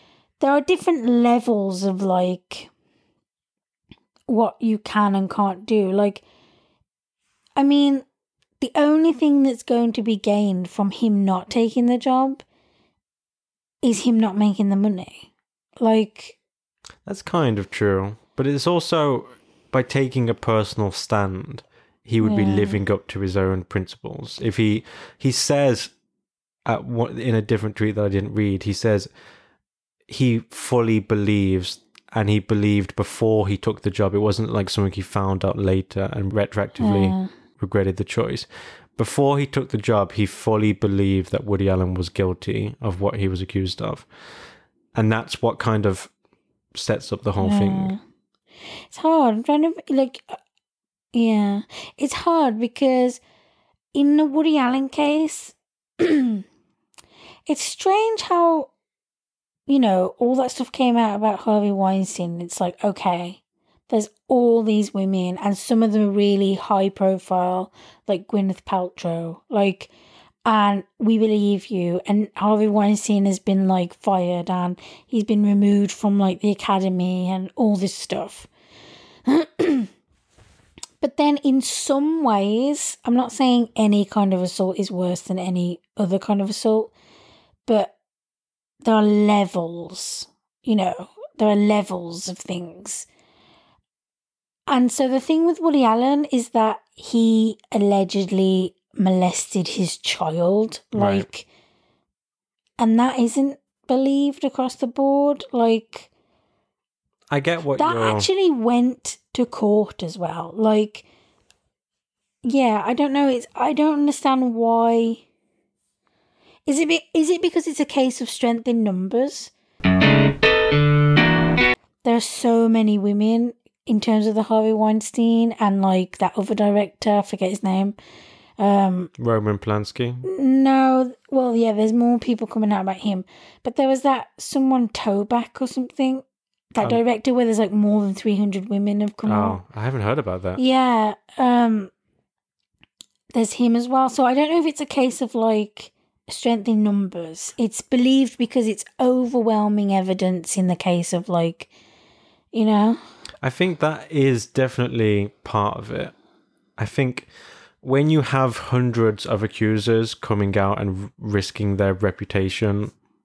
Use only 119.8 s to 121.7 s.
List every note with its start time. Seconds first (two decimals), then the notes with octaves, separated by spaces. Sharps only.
119.85 F#2
120.01 C#3 G#3 A3 D4 D#4
120.43 A4 B4 D#5
120.72 D3
121.17 E3 A#3 D4 F#4
121.58 B3 F#4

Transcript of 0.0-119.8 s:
there are different levels of like what you can and can't do. Like i mean the only thing that's going to be gained from him not taking the job is him not making the money. Like That's kind of true, but it's also by taking a personal stand, he would be living up to his own principles. If he he says at what in a different tweet that I didn't read, he says he fully believes and he believed before he took the job. It wasn't like something he found out later and retroactively Yeah. regretted the choice. Before he took the job, he fully believed that Woody Allen was guilty of what he was accused of. And that's what kind of sets up the whole Yeah. thing. It's hard. I'm trying to like, uh, yeah, it's hard because in the Woody Allen case, it's strange how you know all that stuff came out about Harvey Weinstein. It's like okay, there's all these women, and some of them are really high profile, like Gwyneth Paltrow, like. And we believe you. And Harvey Weinstein has been like fired and he's been removed from like the academy and all this stuff. but then, in some ways, I'm not saying any kind of assault is worse than any other kind of assault, but there are levels, you know, there are levels of things. And so the thing with Woody Allen is that he allegedly molested his child, Right. like, and that isn't believed across the board. Like, I get what that you're. actually went to court as well. Like, yeah, I don't know. It's I don't understand why. Is it be, is it because it's a case of strength in numbers?